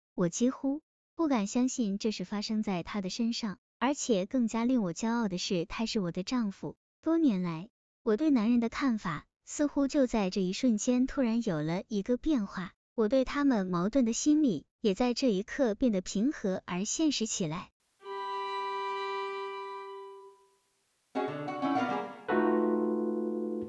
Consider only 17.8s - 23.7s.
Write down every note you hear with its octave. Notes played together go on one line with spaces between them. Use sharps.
G4 B5
C#4 F#4 G#4 D#5
D3
F#4 F#5
C#4 D#4 E4
B3 F4 A#4 D5 F5 F#5
G3 A#3 G#4 A#4
A3 D#4 F4 F#4 A4 B4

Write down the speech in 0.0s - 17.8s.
我几乎不敢相信这是发生在他的身上。而且更加令我骄傲的是，他是我的丈夫。多年来，我对男人的看法似乎就在这一瞬间突然有了一个变化。我对他们矛盾的心理也在这一刻变得平和而现实起来。